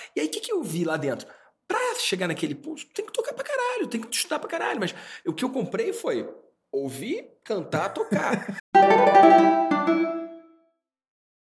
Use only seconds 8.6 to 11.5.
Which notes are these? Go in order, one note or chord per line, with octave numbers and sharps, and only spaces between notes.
G4
D5
A4
B4
D5
G4
E4
G4
E4
D4
E4